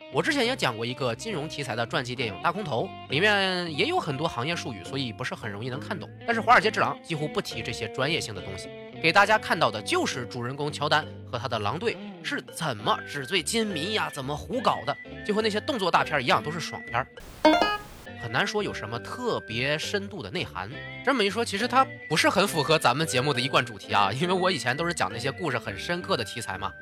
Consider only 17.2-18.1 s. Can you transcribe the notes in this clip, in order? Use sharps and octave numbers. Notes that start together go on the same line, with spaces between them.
D#4
F5
G#4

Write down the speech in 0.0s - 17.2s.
我之前也讲过一个金融题材的传记电影《大空头》，里面也有很多行业术语，所以不是很容易能看懂。但是《华尔街之狼》几乎不提这些专业性的东西。给大家看到的就是主人公乔丹和他的狼队是怎么纸醉金迷呀，怎么胡搞的，就和那些动作大片一样，都是爽片，